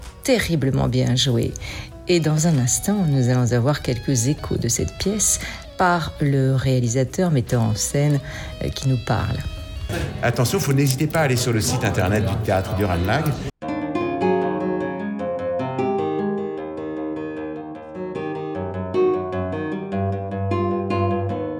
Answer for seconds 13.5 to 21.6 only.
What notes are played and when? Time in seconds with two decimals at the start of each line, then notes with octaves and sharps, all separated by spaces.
13.62 D#2
13.68 D4
13.81 D#2
13.95 F4
14.01 C#3
14.21 F#3 G#4
14.41 D#2
14.60 F#3
14.80 C#3
14.99 G#3
15.19 F2
15.39 F2
15.59 C3
15.79 G#3 G4
15.98 D#3
16.19 G#3
16.38 D#3
16.57 D#2
16.77 D#3
16.97 D#2
17.16 D#3
17.37 D#2
17.56 D#2
17.75 D#2
17.95 F#3
18.15 D#3 G4
18.35 D#3
18.55 F#2
18.74 F#2
18.94 D#3 F#4
19.14 F#2
19.32 F#2
19.52 D#3
19.72 G3
19.92 G2
20.12 G2
20.31 G2
20.51 G3 F4
20.71 G2
20.90 G2 F4
21.11 G2
21.29 D#2 B3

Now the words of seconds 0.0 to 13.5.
terriblement bien jouée. Et dans un instant, nous allons avoir quelques échos de cette pièce par le réalisateur mettant en scène euh, qui nous parle. Attention, faut n'hésitez pas à aller sur le site internet du théâtre du Ranelagh